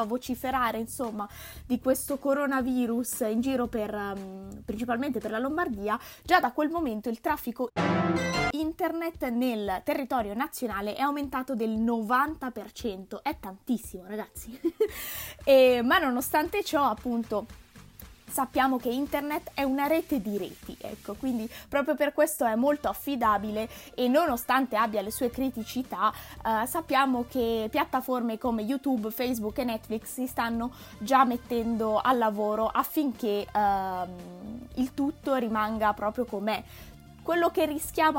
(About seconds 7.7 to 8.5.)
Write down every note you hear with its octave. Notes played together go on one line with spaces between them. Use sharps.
G2 B2 E3 F3 G3 E4
F2 C5 B6
G1 D3 B3 F5 C6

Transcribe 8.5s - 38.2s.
internet nel territorio nazionale è aumentato del 90%, è tantissimo ragazzi. e, ma nonostante ciò appunto sappiamo che internet è una rete di reti, ecco, quindi proprio per questo è molto affidabile e nonostante abbia le sue criticità, eh, sappiamo che piattaforme come YouTube, Facebook e Netflix si stanno già mettendo al lavoro affinché ehm, il tutto rimanga proprio com'è quello che rischiamo